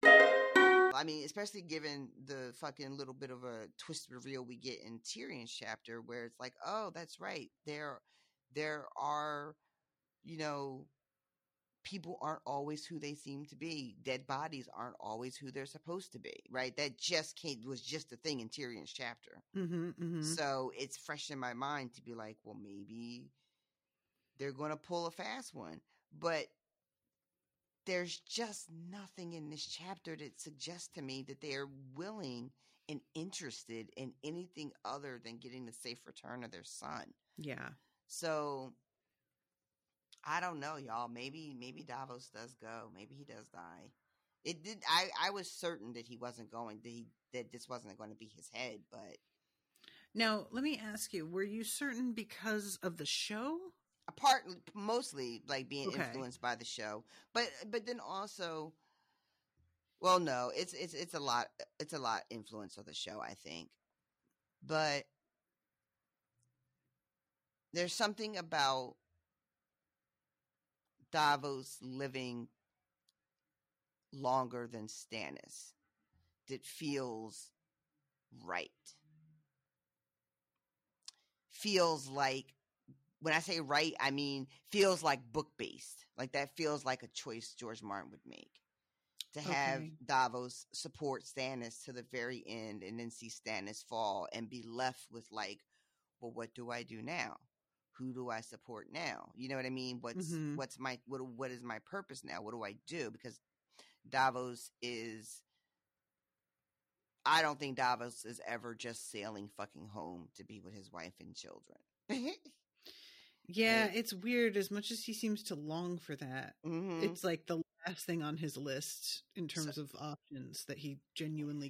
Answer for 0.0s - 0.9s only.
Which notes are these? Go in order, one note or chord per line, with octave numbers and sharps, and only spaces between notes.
G#4 D#5 F5
C5
F#4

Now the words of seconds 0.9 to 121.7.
I mean, especially given the fucking little bit of a twist reveal we get in Tyrion's chapter, where it's like, oh, that's right. There, there are, you know, people aren't always who they seem to be. Dead bodies aren't always who they're supposed to be. Right? That just came was just a thing in Tyrion's chapter. Mm-hmm, mm-hmm. So it's fresh in my mind to be like, well, maybe they're going to pull a fast one. But there's just nothing in this chapter that suggests to me that they are willing and interested in anything other than getting the safe return of their son. yeah. So I don't know, y'all. Maybe maybe Davos does go. Maybe he does die. It did. I I was certain that he wasn't going. That he that this wasn't going to be his head. But Now, let me ask you, were you certain because of the show? apart mostly like being Okay. influenced by the show but but then also well no it's it's it's a lot it's a lot influence of the show i think but there's something about davos living longer than stannis that feels right feels like when I say right, I mean feels like book based. Like that feels like a choice George Martin would make. To have Okay. Davos support Stannis to the very end and then see Stannis fall and be left with like, well, what do I do now? Who do I support now? You know what I mean? What's Mhm. what's my what what is my purpose now? What do I do? Because Davos is I don't think Davos is ever just sailing fucking home to be with his wife and children. Yeah, it's weird. As much as he seems to long for that, Mhm. it's like the last thing on his list in terms of options that he genuinely